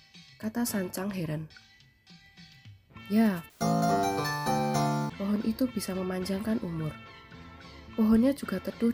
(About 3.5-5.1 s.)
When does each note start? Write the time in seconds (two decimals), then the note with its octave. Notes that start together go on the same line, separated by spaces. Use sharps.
3.61 A1 F5
3.82 F5
3.89 G2
4.03 G5
4.18 D3
4.25 A5
4.46 D2 G5
4.74 D3 F5